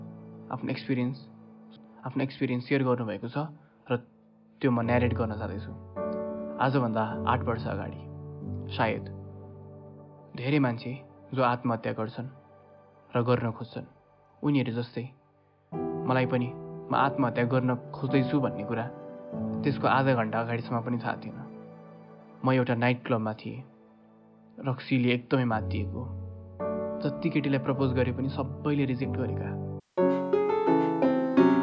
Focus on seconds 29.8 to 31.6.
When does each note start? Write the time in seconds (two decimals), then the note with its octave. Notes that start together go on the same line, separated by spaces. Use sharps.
29.97 C#3 F#3 C#5
30.33 G#4
30.49 A4
30.66 C#3 E3 A4
31.02 C4
31.37 C3 F#3 C#4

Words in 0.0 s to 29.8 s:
आफ्नो एक्सपिरियन्स आफ्नो एक्सपिरियन्स सेयर गर्नुभएको छ र त्यो म न्यारेट गर्न जाँदैछु। आजभन्दा आठ वर्ष अगाडि। सायद धेरै मान्छे जो आत्महत्या गर्छन् र गर्न खोज्छन्। उनीहरू जस्तै। मलाई पनि म आत्महत्या गर्न खोज्दैछु भन्ने कुरा त्यसको आधा घन्टा अगाडिसम्म पनि थाहा थिएन। म एउटा नाइट क्लबमा थिएँ। रक्सीले एकदमै मातिएको। जति केटीलाई प्रपोज गरे पनि सबैले रिजेक्ट गरेका।